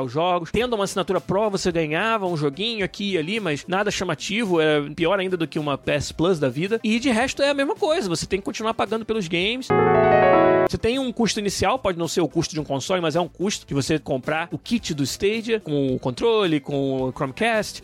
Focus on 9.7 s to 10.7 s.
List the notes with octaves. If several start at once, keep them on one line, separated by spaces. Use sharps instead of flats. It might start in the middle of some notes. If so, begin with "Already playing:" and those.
Already playing: A2 E3 B3 F#4 G#4
A4
F#4
E5
F#5
D#5
C#5
E4
F#4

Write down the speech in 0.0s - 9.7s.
os jogos. Tendo uma assinatura Pro, você ganhava um joguinho aqui e ali, mas nada chamativo, é pior ainda do que uma PS Plus da vida. E de resto é a mesma coisa, você tem que continuar pagando pelos games.